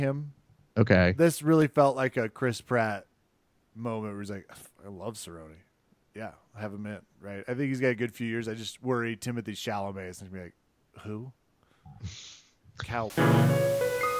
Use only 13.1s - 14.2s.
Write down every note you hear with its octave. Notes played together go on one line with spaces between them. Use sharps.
A#2 C#3 E3
C#5
B4
D#6 C7